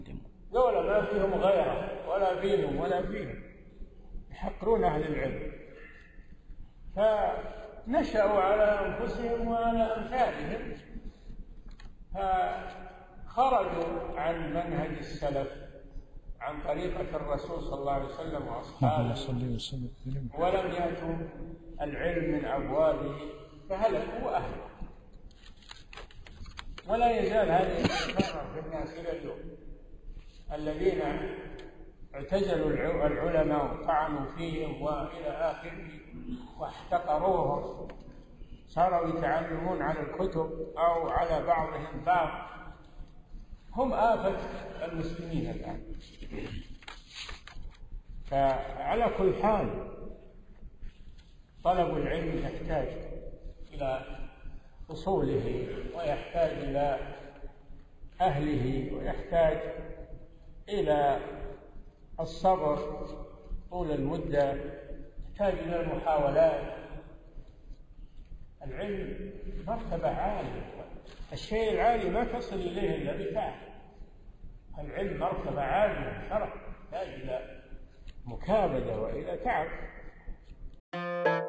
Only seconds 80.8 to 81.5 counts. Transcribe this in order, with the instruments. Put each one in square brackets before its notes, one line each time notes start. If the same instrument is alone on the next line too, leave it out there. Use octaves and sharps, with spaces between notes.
[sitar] F3
[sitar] E3 [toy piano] A#4 D5 A5